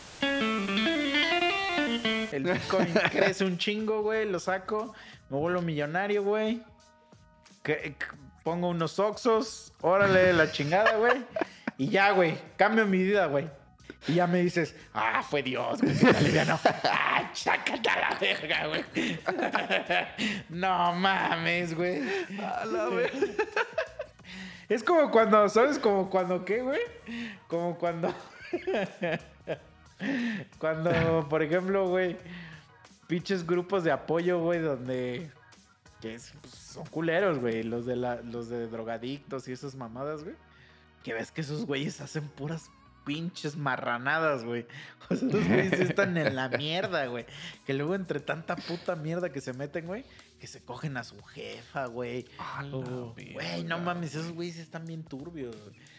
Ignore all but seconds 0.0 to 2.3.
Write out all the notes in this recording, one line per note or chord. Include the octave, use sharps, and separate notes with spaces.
C#4
A3
G3
G3
A3
E4
D4
C#4
D4
E4
F4
F4
G4
F4
D4
A#3
A3